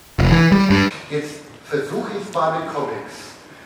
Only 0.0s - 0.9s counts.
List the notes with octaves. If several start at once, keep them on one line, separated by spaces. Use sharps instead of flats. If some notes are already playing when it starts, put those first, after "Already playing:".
F1
E3
G3
G2